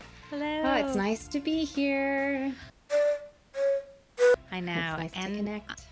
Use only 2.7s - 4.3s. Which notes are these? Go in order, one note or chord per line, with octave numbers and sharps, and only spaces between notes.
D5
C#5
B4